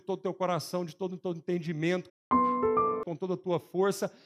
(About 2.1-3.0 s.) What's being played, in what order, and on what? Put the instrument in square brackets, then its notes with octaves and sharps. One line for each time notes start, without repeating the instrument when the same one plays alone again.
[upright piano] B3 [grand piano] C6
[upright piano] A4
[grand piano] D6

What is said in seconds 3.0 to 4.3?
com toda a tua força,